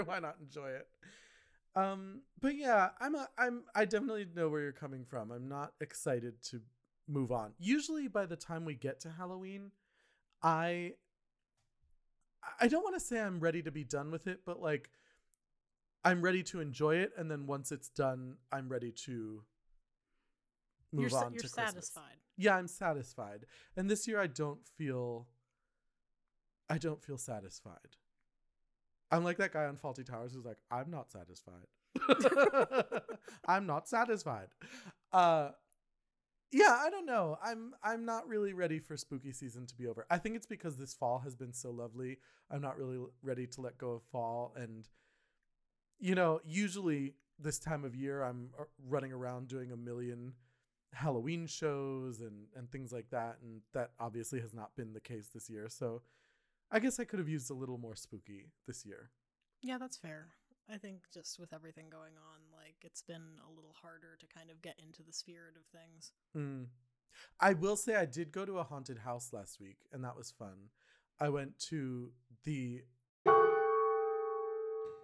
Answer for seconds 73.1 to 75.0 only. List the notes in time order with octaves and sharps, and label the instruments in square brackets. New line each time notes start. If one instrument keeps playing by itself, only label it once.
[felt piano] G#4 A4 G5 C#6 F#6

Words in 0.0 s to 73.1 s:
why not enjoy it. Um but yeah, I'm a, I'm I definitely know where you're coming from. I'm not excited to move on. Usually by the time we get to Halloween, I I don't want to say I'm ready to be done with it, but like I'm ready to enjoy it, and then once it's done, I'm ready to move you're on you're to Christmas. satisfied. Yeah, I'm satisfied. And this year, I don't feel. I don't feel satisfied. I'm like that guy on Fawlty Towers who's like, I'm not satisfied. I'm not satisfied. Uh yeah, I don't know. I'm I'm not really ready for spooky season to be over. I think it's because this fall has been so lovely. I'm not really ready to let go of fall and you know, usually this time of year I'm uh, running around doing a million Halloween shows and and things like that, and that obviously has not been the case this year. So I guess I could have used a little more spooky this year. Yeah, that's fair. I think just with everything going on, like it's been a little harder to kind of get into the spirit of things. Mm. I will say I did go to a haunted house last week, and that was fun. I went to the